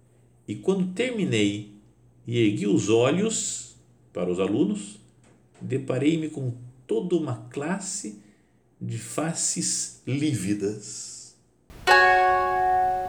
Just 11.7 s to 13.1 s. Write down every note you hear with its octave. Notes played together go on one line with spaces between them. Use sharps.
F#4 C#5 G#5